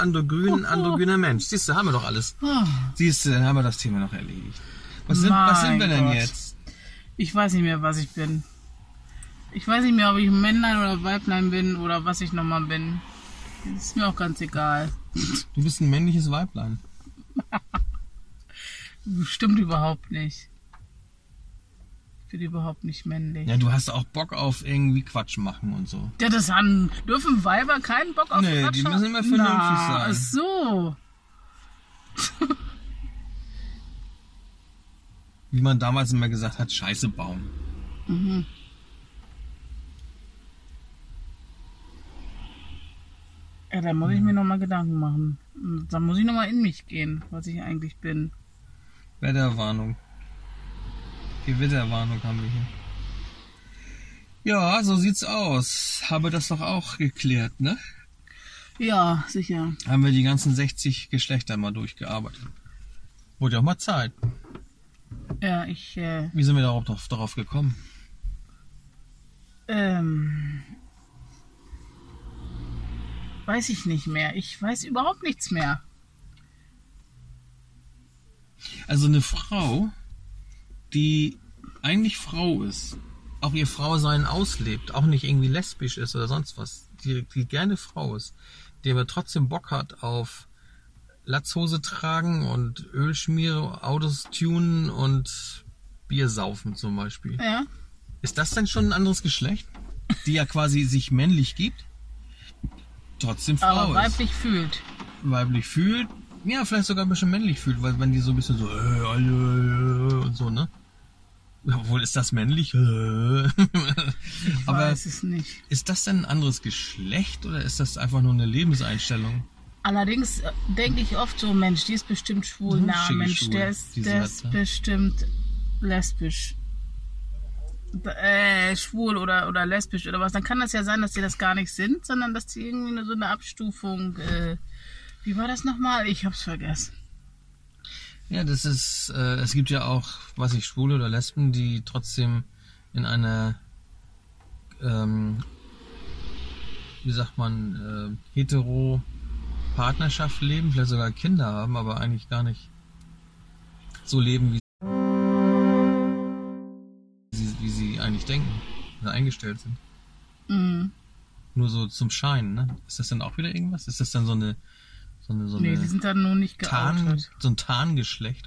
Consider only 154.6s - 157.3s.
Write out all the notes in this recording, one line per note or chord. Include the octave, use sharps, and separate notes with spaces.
G3 C4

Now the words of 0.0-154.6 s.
androgyn, Oh, oh. androgyner Mensch. Siehst du, haben wir doch alles. Oh. Siehst du, dann haben wir das Thema noch erledigt. Was sind, was sind wir denn Gott. jetzt? Ich weiß nicht mehr, was ich bin. Ich weiß nicht mehr, ob ich ein Männlein oder Weiblein bin oder was ich nochmal bin. Ist mir auch ganz egal. Du bist ein männliches Weiblein. Stimmt überhaupt nicht. Ich bin überhaupt nicht männlich. Ja, du hast auch Bock auf irgendwie Quatsch machen und so. Ja, das haben, dürfen Weiber keinen Bock auf Nee, Quatsch die haben? müssen immer vernünftig Na, sein. Ach so. Wie man damals immer gesagt hat, Scheiße bauen. Ja, da muss ich mir nochmal Gedanken machen. Da muss ich nochmal in mich gehen, was ich eigentlich bin. Wetterwarnung. Gewitterwarnung haben wir hier. Ja, so sieht's aus. Habe das doch auch geklärt, ne? Ja, sicher. Haben wir die ganzen 60 Geschlechter mal durchgearbeitet. Wurde ja auch mal Zeit. Ja, ich, äh, Wie sind wir darauf, darauf, darauf gekommen? ähm, weiß ich nicht mehr. Ich weiß überhaupt nichts mehr. Also eine Frau, die eigentlich Frau ist, auch ihr Frausein auslebt, auch nicht irgendwie lesbisch ist oder sonst was, die, die gerne Frau ist, die aber trotzdem Bock hat auf Latzhose tragen und Ölschmiere, Autos tunen und Bier saufen zum Beispiel. Ja. Ist das denn schon ein anderes Geschlecht? Die ja quasi sich männlich gibt, trotzdem Frau Aber ist. weiblich fühlt. weiblich fühlt, ja, vielleicht sogar ein bisschen männlich fühlt, weil wenn die so ein bisschen so äh, äh, und so, ne? Obwohl ist das männlich? Äh. Ich Aber weiß es nicht. ist das denn ein anderes Geschlecht oder ist das einfach nur eine Lebenseinstellung? Allerdings äh, denke ich oft so, Mensch, die ist bestimmt schwul. Na, Mensch, der ist, der ist ne? bestimmt lesbisch. Äh, schwul oder, oder lesbisch oder was. Dann kann das ja sein, dass die das gar nicht sind, sondern dass die irgendwie nur so eine Abstufung. Äh, wie war das nochmal? Ich hab's vergessen. Ja, das ist, äh, es gibt ja auch, weiß ich, Schwule oder Lesben, die trotzdem in einer, ähm, wie sagt man, äh, hetero Partnerschaft leben, vielleicht sogar Kinder haben, aber eigentlich gar nicht so leben, wie